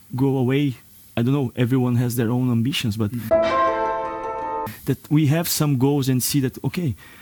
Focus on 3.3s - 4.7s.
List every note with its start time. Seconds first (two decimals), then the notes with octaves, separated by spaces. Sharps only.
3.31 E4 E5
3.50 C5
3.67 A4
3.85 A4
4.05 D#5
4.23 A4
4.41 D#4